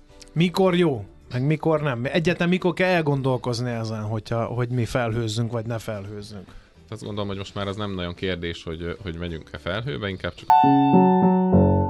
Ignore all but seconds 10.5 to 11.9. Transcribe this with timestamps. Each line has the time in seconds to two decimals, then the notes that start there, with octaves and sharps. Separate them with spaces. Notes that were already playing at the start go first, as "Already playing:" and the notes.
Already playing: F#5 A5
10.63 C#3
10.93 F#3
11.22 F#3
11.53 F#1